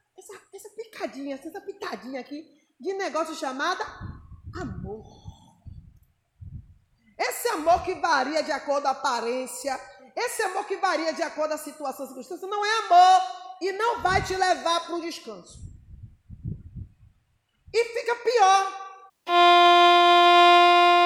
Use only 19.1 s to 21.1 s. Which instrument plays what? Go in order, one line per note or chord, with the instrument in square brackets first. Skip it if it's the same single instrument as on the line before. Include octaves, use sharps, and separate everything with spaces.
[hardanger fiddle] F4